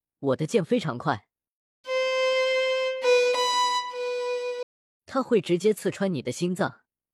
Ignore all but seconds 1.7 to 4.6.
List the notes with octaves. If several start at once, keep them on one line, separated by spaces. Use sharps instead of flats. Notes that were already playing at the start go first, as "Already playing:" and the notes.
C5
B4
B5
B4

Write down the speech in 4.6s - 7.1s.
它会直接刺穿你的心脏，